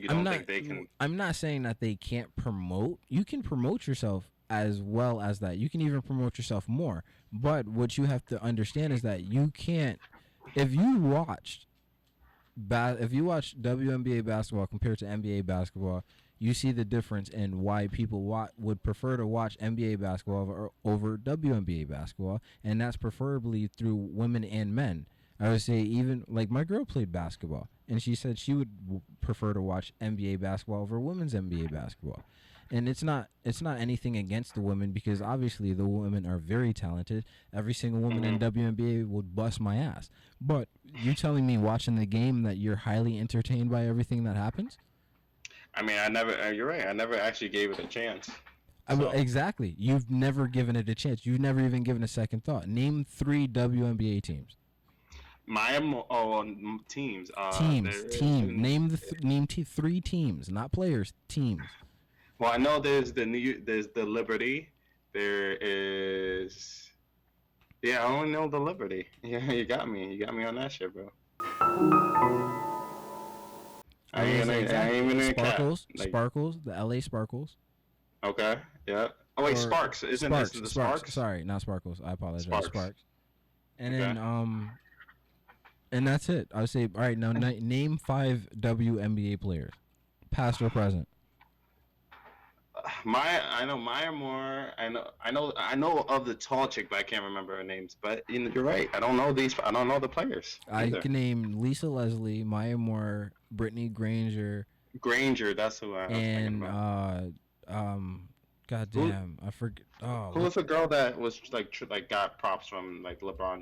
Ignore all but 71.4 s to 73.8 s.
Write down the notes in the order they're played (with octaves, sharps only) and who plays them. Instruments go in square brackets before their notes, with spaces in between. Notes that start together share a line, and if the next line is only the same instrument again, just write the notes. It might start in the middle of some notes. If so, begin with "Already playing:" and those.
Already playing: [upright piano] D#6
E6
[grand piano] D#3 F#3
[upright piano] D#6
A5
[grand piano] B2 [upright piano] B5